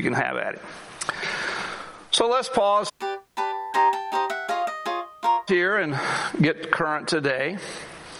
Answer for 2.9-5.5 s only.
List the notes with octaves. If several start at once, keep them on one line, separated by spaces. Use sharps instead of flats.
G4 B4 D5
G4 B4 D5 A5 B5
D#4 G4 C5 G#5 A#5
G5 A5
D#4 G4 C5 D#5
E5 F#5
F4 G#4 C#5 D#5 F5
D#5
F4 G#4 C#5
F4 A#4 C#5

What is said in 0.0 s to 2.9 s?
can have at it. So let's pause